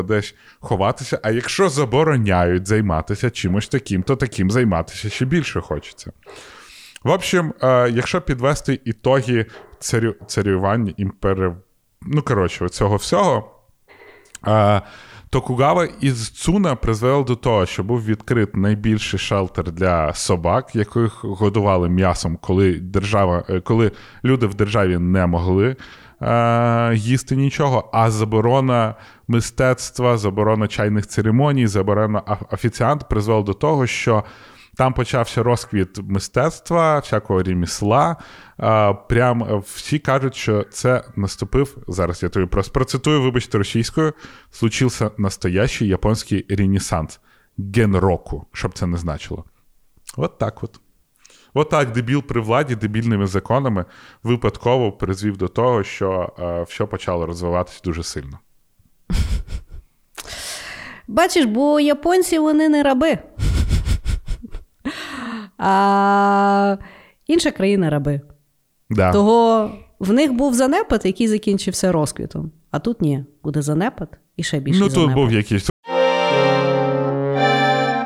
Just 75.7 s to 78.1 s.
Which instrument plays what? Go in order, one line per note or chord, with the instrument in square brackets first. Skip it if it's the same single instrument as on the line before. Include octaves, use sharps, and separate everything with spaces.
[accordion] F3 C4 [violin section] A#4 C5 D5
[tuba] C#3
[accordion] A#3 C4 G5 [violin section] D5 A6